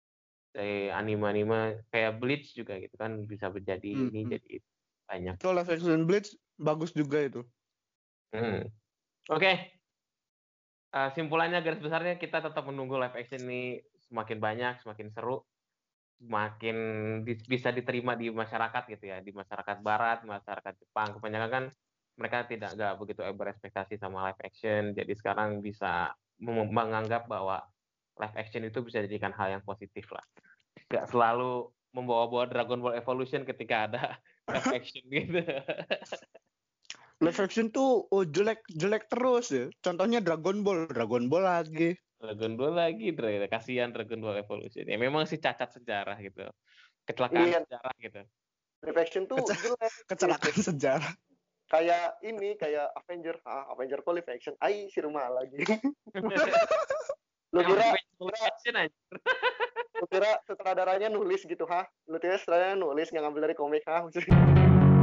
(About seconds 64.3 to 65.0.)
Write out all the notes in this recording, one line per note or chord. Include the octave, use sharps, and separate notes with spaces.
F2 C#3 F3
F3
F#3
C#3